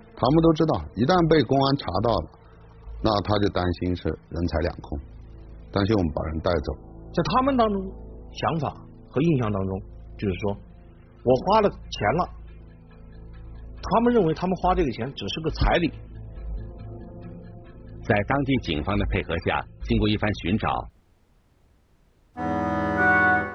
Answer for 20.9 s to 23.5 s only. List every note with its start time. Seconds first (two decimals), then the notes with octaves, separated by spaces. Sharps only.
22.36 E2 G#2 B3
22.97 F#4 G4 F#5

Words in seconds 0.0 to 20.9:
他们都知道，一旦被公安查到了，那他就担心是人财两空，担心我们把人带走。在他们当中想法和印象当中，就是说我花了钱了，他们认为他们花这个钱只是个彩礼。在当地警方的配合下，经过一番寻找。